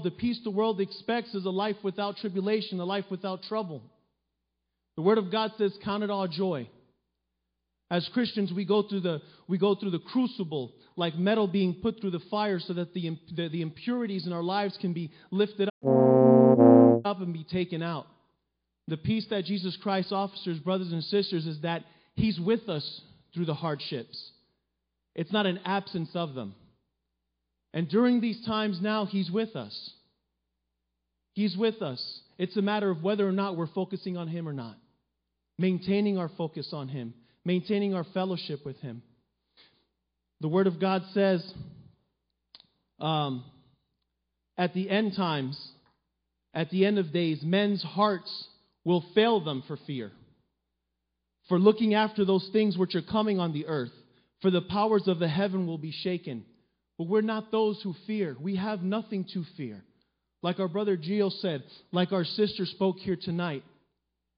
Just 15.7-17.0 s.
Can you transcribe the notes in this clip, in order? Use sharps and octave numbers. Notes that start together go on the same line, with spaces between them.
C3 A#3
A#3
A#2 C4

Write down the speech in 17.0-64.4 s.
up and be taken out. The peace that Jesus Christ offers, brothers and sisters, is that He's with us through the hardships. It's not an absence of them. And during these times now, He's with us. He's with us. It's a matter of whether or not we're focusing on Him or not, maintaining our focus on Him, maintaining our fellowship with Him. The Word of God says um, at the end times, at the end of days, men's hearts will fail them for fear, for looking after those things which are coming on the earth, for the powers of the heaven will be shaken. But we're not those who fear. We have nothing to fear. Like our brother Gio said, like our sister spoke here tonight.